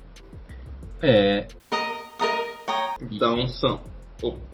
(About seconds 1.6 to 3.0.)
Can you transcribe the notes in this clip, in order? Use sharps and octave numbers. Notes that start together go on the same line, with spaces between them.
A#4 D#5 A#5 D#6
A#4 D#5 A#5 D#6
C#5 G5 A#5 D#6